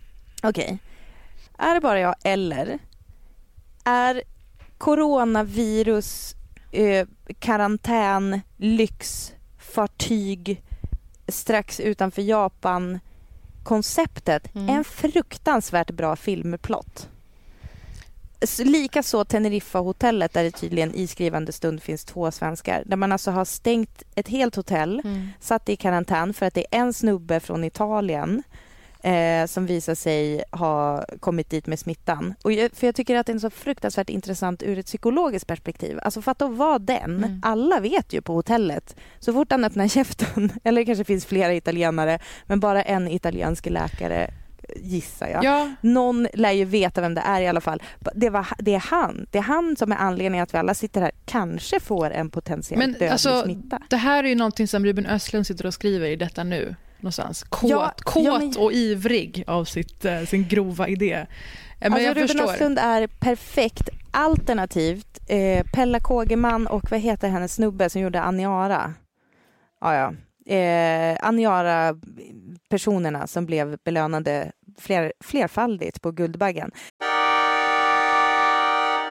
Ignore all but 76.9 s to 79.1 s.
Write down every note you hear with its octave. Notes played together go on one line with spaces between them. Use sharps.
D#4 G4 A#4 D5 F#5 G5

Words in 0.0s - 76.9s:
Okej. Är det bara jag eller är coronavirus, eh, karantän, lyxfartyg strax utanför Japan konceptet Mm. en fruktansvärt bra filmplott. Likaså Teneriffa-hotellet där det tydligen i skrivande stund finns två svenskar. Där man alltså har stängt ett helt hotell satt i karantän för att det är en snubbe från Italien eh, som visar sig ha kommit dit med smittan. Och jag, för jag tycker att det är så fruktansvärt intressant ur ett psykologiskt perspektiv. Alltså för att vara den, Mm. alla vet ju på hotellet, så fort han öppnar käften, eller det kanske finns flera italienare, men bara en italiensk läkare gissar jag. Ja, Någon lär ju veta vem det är i alla fall. Det, var, det är han. Det är han som är anledningen att vi alla sitter här kanske får en potentiellt Men dödlig alltså, smitta. det här är ju någonting som Ruben Östlund sitter och skriver i detta nu. Någonstans. Kåt, Ja, kåt ja, men- och ivrig av sitt, eh, sin grova idé. Eh, Men alltså jag Ruben förstår. Östlund är perfekt. Alternativt eh, Pella Kågeman och vad heter hennes snubbe som gjorde Aniara? Ja, ja. Eh, Aniara-personerna som blev belönade fler, flerfaldigt på Guldbaggen.